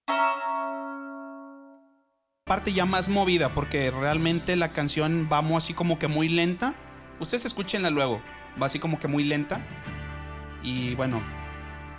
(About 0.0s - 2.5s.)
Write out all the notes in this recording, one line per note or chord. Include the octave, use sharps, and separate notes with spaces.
C#4 E5 A#5